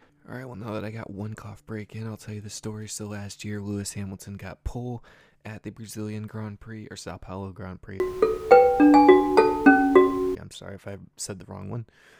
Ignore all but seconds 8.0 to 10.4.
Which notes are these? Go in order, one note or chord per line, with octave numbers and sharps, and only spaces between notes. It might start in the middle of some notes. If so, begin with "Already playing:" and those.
Already playing: F#4
A4
B4 G5
D4
G#5
F#4
A4 A5
C#4
F#4